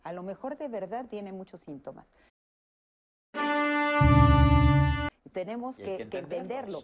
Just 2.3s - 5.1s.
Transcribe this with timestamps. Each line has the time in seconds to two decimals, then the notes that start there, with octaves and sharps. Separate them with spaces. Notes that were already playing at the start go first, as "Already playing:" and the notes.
3.37 D4
4.01 D#1 C#2 C#3